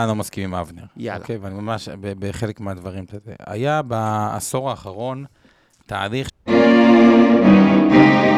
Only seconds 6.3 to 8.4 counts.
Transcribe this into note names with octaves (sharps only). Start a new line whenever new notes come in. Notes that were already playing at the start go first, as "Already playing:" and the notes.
A#3 C#4 F4 A#4 D5
D#3 G3 B3 C#4 D#4 E4
C#3 G#3 A#3 C4 D#4 G4